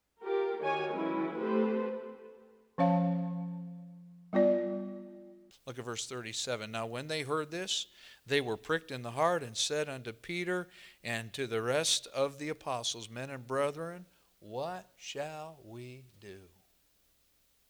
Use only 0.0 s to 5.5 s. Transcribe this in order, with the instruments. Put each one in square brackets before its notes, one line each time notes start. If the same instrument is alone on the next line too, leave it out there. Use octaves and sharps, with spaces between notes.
[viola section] F4 G4 A#4
D#3 F#4 G4 C#5 G#5
E3 F#3 G#3 C#4 E4
A3 C4 G4 A4 B4 C5
[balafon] F3 C#4 C#5 F5 A5
G3 B3 F4 D5